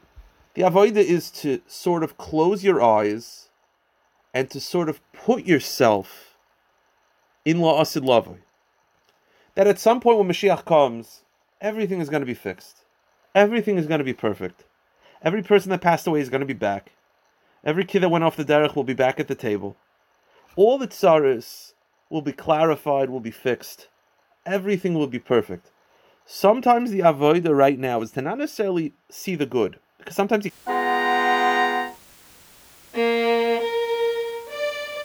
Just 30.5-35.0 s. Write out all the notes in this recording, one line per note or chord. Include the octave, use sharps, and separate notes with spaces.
G#3 B3 F4 F#5 G5 A#5
A#3
A#4
D5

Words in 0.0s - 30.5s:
The avoida is to sort of close your eyes and to sort of put yourself in la asid lavoi. That at some point when Mashiach comes, everything is going to be fixed. Everything is going to be perfect. Every person that passed away is going to be back. Every kid that went off the derech will be back at the table. All the tsaris will be clarified, will be fixed. Everything will be perfect. Sometimes the avoida right now is to not necessarily see the good, because sometimes you